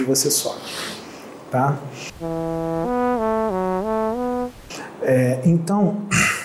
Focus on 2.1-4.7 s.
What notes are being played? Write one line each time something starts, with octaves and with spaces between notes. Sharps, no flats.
E3
B3
A3
F#3
A3
B3